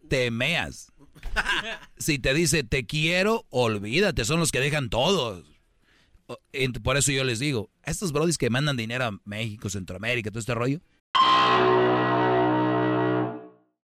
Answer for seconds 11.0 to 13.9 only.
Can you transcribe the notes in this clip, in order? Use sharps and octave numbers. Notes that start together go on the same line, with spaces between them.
B1 C6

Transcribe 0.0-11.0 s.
te meas. Si te dice te quiero, olvídate, son los que dejan todos. Por eso yo les digo, a estos brodis que mandan dinero a México, Centroamérica, todo este rollo,